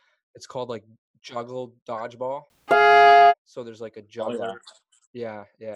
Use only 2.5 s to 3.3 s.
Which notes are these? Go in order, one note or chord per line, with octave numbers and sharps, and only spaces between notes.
G#4 F5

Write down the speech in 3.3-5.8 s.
So there's like a Oh, juggler. yeah. Yeah, yeah.